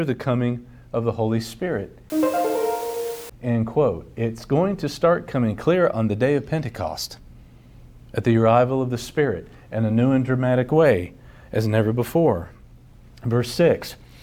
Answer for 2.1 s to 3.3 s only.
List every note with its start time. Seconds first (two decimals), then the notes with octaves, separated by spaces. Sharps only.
2.12 D#4
2.23 C5
2.34 F5
2.44 A4
2.55 A#4